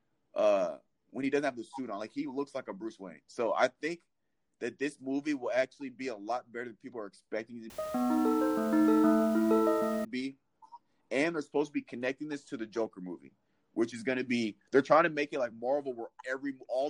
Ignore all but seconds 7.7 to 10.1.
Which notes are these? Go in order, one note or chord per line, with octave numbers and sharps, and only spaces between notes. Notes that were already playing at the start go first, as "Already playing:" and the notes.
D#5
B3
D#4
A4
C5
A3
D#4
A4
A3
A3
E4
A4
D#5
A3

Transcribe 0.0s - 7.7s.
uh when he doesn't have the suit on. Like he looks like a Bruce Wayne. So I think that this movie will actually be a lot better than people are expecting it to